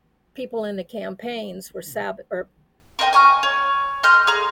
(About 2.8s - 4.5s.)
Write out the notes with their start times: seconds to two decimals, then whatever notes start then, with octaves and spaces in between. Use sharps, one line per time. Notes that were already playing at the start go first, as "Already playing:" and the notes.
2.99 A#4 C5 D#5 G5
3.13 G#5 A#5 C#6 F6
3.43 C#5
4.03 D#5 C6 F6 G6
4.27 G#4 A#5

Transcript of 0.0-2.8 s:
people in the campaigns were sab or